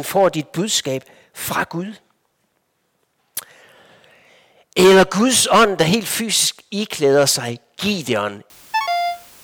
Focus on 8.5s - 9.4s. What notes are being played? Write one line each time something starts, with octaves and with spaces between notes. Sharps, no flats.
A5
C#6
F5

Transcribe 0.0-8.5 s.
får dit budskab fra Gud. Eller Guds ånd, der helt fysisk iklæder sig Gideon